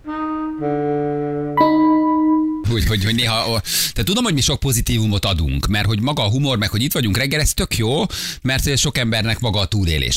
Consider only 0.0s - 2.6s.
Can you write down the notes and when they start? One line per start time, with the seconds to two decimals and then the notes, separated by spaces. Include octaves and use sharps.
0.06 D#4
0.60 D3
1.57 D#4 B5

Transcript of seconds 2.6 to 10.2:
hogy, hogy, hogy néha, tehát tudom, hogy mi sok pozitívumot adunk, mert hogy maga a humor, meg hogy itt vagyunk reggel, ez tök jó, mert ez sok embernek maga a túlélés.